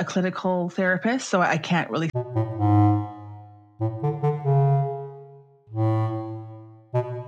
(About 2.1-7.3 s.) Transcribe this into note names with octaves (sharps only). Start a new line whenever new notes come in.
B2
A2
G#2
A2
D3
D3
C#3
A2
B2